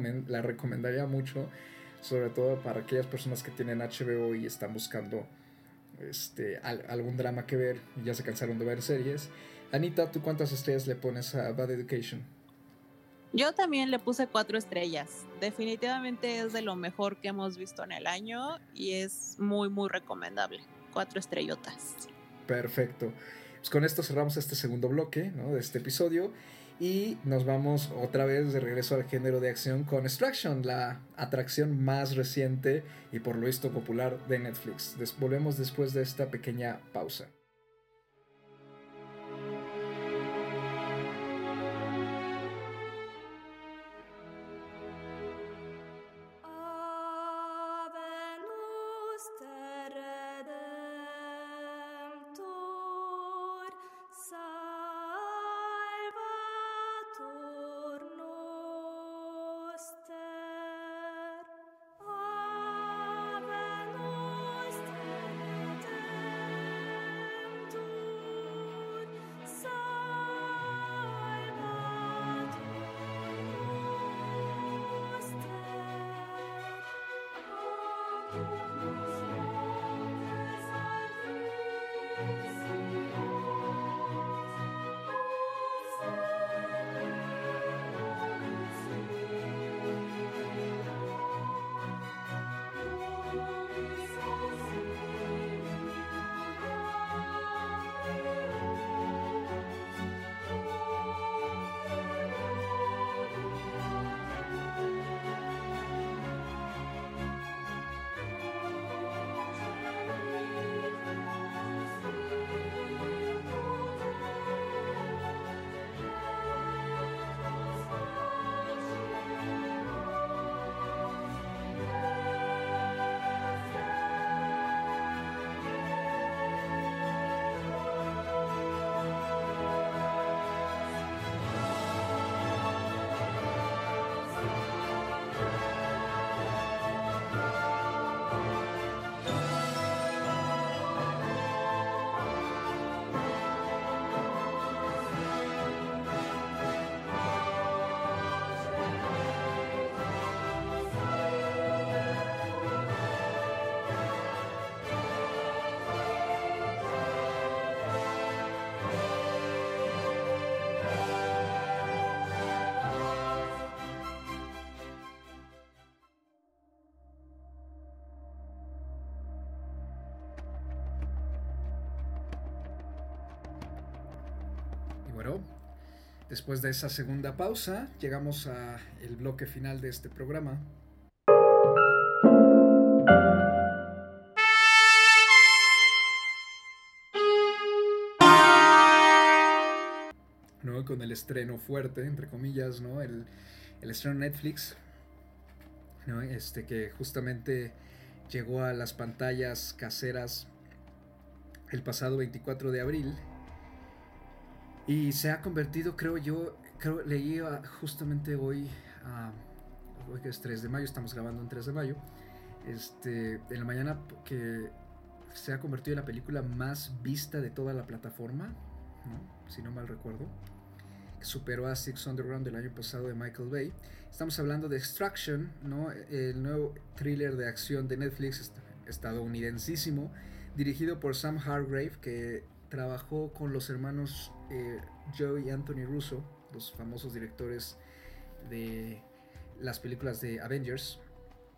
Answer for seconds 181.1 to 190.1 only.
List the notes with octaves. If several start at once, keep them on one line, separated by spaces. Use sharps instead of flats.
G#4 A#4 C5 D5 G#5 D#6
E6 F6
A3 A#3 C#4 F4 C5 E5
F2 G3 D5 F5 F#6
A4
C6
G#4
D#4 F4 G4